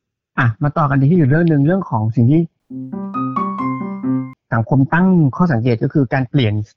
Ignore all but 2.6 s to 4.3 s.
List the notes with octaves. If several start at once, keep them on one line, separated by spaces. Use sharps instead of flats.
C3
G3
C3 D#6
G3 C#6
C3 C6
G3
C3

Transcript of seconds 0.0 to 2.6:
อะ มาต่อกันที่อีกเรื่องหนึ่งเรื่องของสิ่งที่